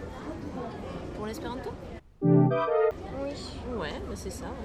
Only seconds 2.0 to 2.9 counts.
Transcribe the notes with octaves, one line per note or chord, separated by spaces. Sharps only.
C3 E3 A3 D4 G4
B4 E5 D6 D#6 G6
A4 A#4 D#5 F5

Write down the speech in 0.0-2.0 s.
Pour l'espéranto?